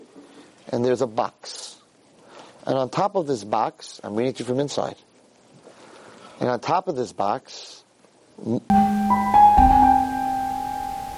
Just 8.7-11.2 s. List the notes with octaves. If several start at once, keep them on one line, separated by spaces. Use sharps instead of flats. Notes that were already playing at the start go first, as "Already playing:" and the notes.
Already playing: G#3 G5
B5
G#5
C4 G5
G#5
G5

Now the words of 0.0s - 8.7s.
and there's a box. And on top of this box, I'm reading it from inside. And on top of this box,